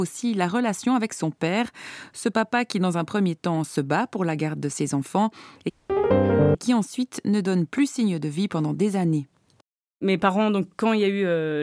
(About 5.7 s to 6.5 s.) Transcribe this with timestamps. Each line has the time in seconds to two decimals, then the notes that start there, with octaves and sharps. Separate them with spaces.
5.90 G4
5.97 G#4
6.04 A#4
6.10 G2 C4 C5
6.29 A#3 A#4
6.39 D3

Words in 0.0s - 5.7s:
aussi la relation avec son père, ce papa qui dans un premier temps se bat pour la garde de ses enfants et